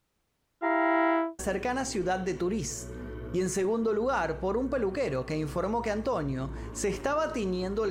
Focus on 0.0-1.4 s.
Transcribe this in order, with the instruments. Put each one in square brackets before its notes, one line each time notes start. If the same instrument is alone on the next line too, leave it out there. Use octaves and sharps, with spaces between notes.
[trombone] E4 [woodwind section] G4 F5 A#5